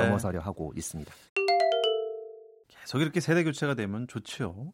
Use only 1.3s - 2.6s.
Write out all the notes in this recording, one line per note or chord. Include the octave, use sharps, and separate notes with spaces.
G4
F5
E5
A#4
A4